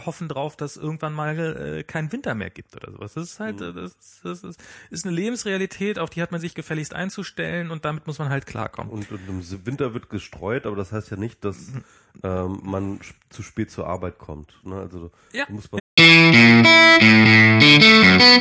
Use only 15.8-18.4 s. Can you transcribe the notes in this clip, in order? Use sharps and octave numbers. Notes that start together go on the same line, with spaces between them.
E3
A#2
E4
A2
A2
D3
A3
F#2
B3